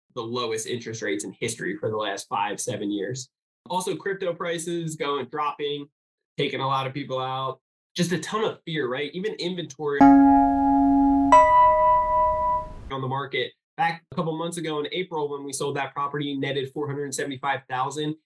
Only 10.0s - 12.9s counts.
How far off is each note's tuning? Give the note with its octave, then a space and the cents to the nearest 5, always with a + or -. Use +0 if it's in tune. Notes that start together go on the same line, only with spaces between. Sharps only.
C#4 +0 F5 +0 G#5 +0
D#5 +0 B5 +0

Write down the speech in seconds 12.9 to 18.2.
on the market back a couple months ago in April when we sold that property, netted 475,000.